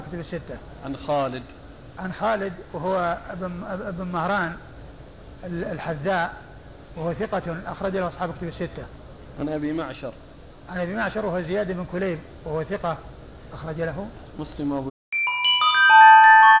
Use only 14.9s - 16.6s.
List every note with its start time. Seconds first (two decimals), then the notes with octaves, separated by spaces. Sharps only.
15.13 D7
15.27 B5
15.45 F#7
15.61 D#6
15.75 G6
15.90 A5
16.01 A6
16.24 A6
16.43 C#6